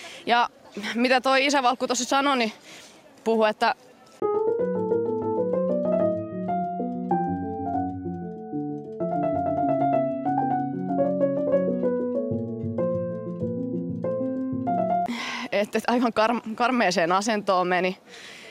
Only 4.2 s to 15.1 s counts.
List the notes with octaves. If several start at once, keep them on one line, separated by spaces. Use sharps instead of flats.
G#4
A4
A#4
F#3 B4
A2 A4
A2 A#4
B3 A4
A2 A4
F#3 B4
F#3 C5
B3 D5
F#3 D#5
E5
A2 D#5
A2
F#3
F#3 F5
F#3
B3
F#3
F3 G5
F#2
A3
F#2
F5
F#2 F#5
F#2
F3
A3
A3
D3
A3
A3
F3 E5
D3 F5
E5
F#2 F5
D3 E5
F5
C#3
E5
C#3 F5
B3 E5
C#3
C#3 F#5
B3 G5
F#5
C#3
F#3
C#3 F5
C#5
F#3 D5
C#3 C#5
C#3 D5
C5
F#3 C#5
B3
B3 B4
B3
A3 C#5
A#2
A3
A#2
F3 C5
A#2
A3
F3
A#2 B4
C4
F3
A#2
A3 C5
C4
C4
A#2
F#3 F5
E5
F5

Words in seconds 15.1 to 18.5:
että aivan kar, karmeeseen asentoon meni.